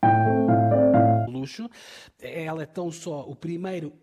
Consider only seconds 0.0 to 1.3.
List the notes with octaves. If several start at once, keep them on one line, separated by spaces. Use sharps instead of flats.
A2 G5
A3 C4
A2 F5
A3 C4 D5
A2 F5